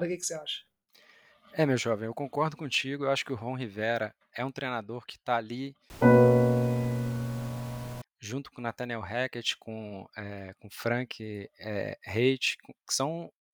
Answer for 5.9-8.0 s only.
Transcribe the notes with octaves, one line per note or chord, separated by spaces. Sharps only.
B2 A#3 C#4 B4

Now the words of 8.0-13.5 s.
junto com Nathaniel Hackett, com, é, com Frank é, que são